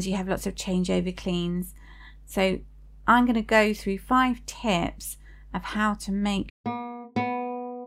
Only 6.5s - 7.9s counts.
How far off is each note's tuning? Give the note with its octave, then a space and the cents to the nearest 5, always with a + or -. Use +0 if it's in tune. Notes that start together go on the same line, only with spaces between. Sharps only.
B3 -45
B3 -5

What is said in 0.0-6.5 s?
you have lots of changeover cleans? So, I'm going to go through five tips of how to make